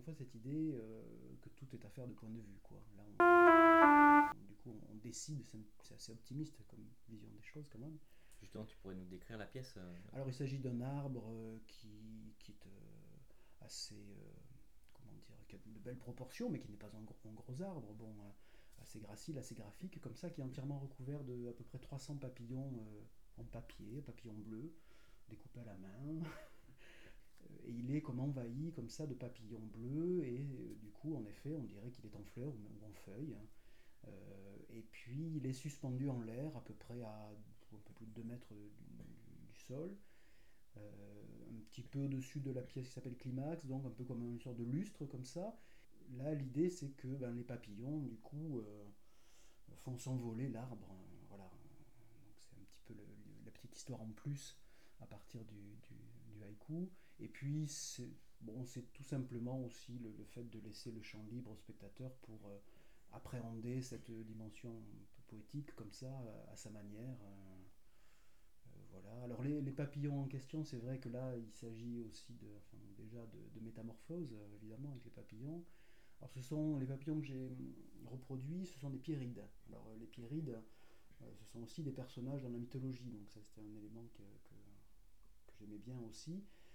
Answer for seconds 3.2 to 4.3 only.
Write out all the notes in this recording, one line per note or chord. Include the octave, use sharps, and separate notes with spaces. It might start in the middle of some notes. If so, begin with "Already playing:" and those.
Already playing: F4
E4
D4